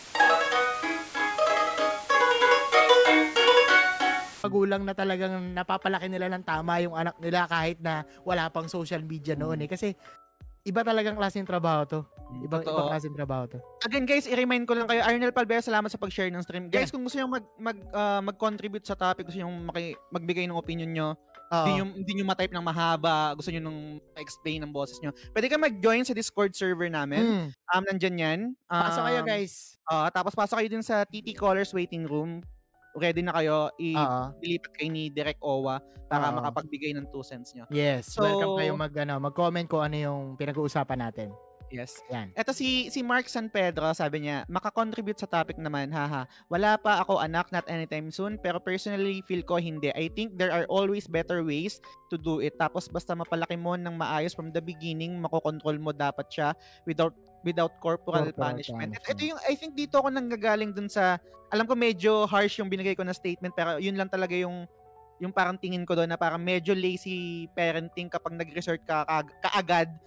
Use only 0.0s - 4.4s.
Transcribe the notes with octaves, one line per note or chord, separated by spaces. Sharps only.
A#5
B3 F#4 G#5
E5
C#5
B3 F#4 D#5
C#4 E4 G#4
C#4 E4 G#4
D#5
C#4 G#4 E5
D#5
E5
C#4 G#4 D#5
C#4 G#4 C#5
B4
A#4
C#4 G#4 B4
C#5
A#3 D#4 F#4 D#5
B4
A#3 D#4 F#4
C#4 F#4 A#4
B4
C#5
C#4 F#4 F#5
C#4 F#4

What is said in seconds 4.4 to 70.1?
magulang na talagang napapalaki nila ng tama yung anak nila kahit na wala pang social media noon eh kasi iba talagang klaseng trabaho to ibang Totoo. ibang klaseng trabaho to Again guys, i-remind ko lang kayo, Arnel Palbera, salamat sa pag-share ng stream. Guys, kung gusto niyo mag mag ah, mag-contribute sa topic, gusto niyo maki, magbigay ng opinion niyo, hindi niyo hindi niyo ma-type ng mahaba, gusto niyo nung explain ng boses niyo. Pwede ka mag-join sa Discord server namin. Mm. Um nandiyan 'yan. Um, pasok kayo guys ah, tapos pasok kayo din sa TT Callers waiting room. ready na kayo, i- Oo. ilipat kayo ni Direk Owa para Oo. makapagbigay ng 2 cents nyo. Yes, So- welcome kayo mag, ano, mag-comment kung ano yung pinag-uusapan natin. Yes. Yan. Eto si si Mark San Pedro, sabi niya, makakontribute sa topic naman, haha. Wala pa ako anak, not anytime soon, pero personally feel ko hindi. I think there are always better ways to do it. Tapos basta mapalaki mo ng maayos from the beginning, makokontrol mo dapat siya without without corporal, Corporal punishment. punishment. Ito yung I think dito ako nanggagaling dun sa alam ko medyo harsh yung binigay ko na statement pero yun lang talaga yung yung parang tingin ko doon na parang medyo lazy parenting kapag nag-resort ka kaag- kaagad